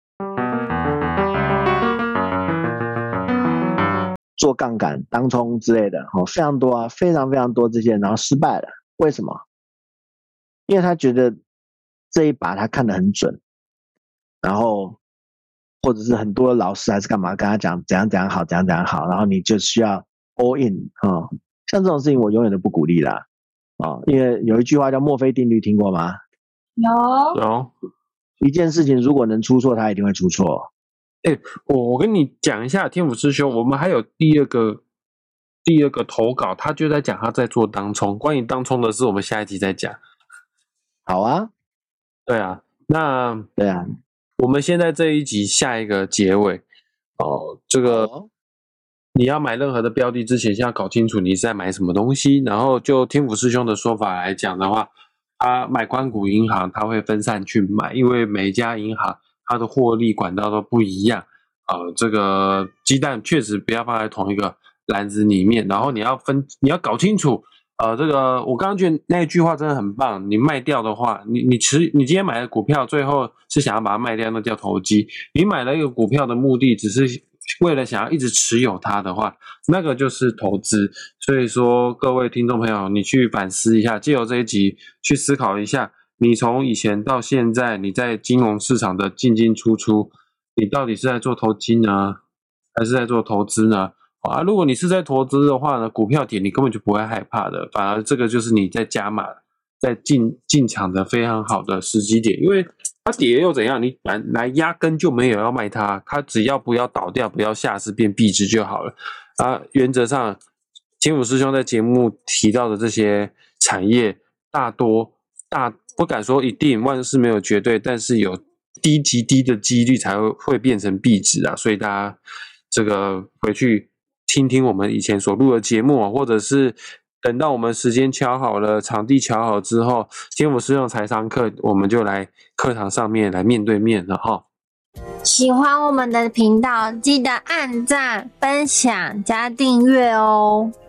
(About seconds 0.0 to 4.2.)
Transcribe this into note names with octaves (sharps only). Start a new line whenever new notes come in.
G3
B2
A#3
E2
D3
E2
G3
C#2
G3
F#4
A#3
A#3
F#2
F#2
E3
A#2
A#2
A#2
F#2
B3
E3
F#3
G2
F#3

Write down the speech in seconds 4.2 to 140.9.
做杠杆、当冲之类的，哦，非常多啊，非常非常多这些，然后失败了，为什么？因为他觉得这一把他看得很准，然后或者是很多老师还是干嘛跟他讲怎样怎样好，怎样怎样好，然后你就需要 all in 啊、哦，像这种事情我永远都不鼓励啦，哦，因为有一句话叫墨菲定律，听过吗？有有一件事情如果能出错，它一定会出错。我我跟你讲一下，天府师兄，我们还有第二个第二个投稿，他就在讲他在做当冲，关于当冲的事，我们下一集再讲。好啊，对啊，那对啊，我们现在这一集下一个结尾哦，这个哦你要买任何的标的之前，先要搞清楚你是在买什么东西。然后就天府师兄的说法来讲的话，他买关谷银行，他会分散去买，因为每一家银行它的获利管道都不一样。呃，这个鸡蛋确实不要放在同一个篮子里面，然后你要分，你要搞清楚。呃，这个我刚刚觉得那一句话真的很棒。你卖掉的话，你你持你今天买的股票，最后是想要把它卖掉，那叫投机。你买了一个股票的目的，只是为了想要一直持有它的话，那个就是投资。所以说，各位听众朋友，你去反思一下，借由这一集去思考一下，你从以前到现在，你在金融市场的进进出出，你到底是在做投机呢，还是在做投资呢？啊，如果你是在投资的话呢，股票跌你根本就不会害怕的，反而这个就是你在加码、在进进场的非常好的时机点，因为它跌又怎样？你来来压根就没有要卖它，它只要不要倒掉、不要下市变币值就好了。啊，原则上，金武师兄在节目提到的这些产业，大多大不敢说一定万事没有绝对，但是有低极低的几率才会会变成币值啊，所以大家这个回去。听听我们以前所录的节目，或者是等到我们时间敲好了，场地敲好之后，天我是用财商课，我们就来课堂上面来面对面了哈。喜欢我们的频道，记得按赞、分享、加订阅哦。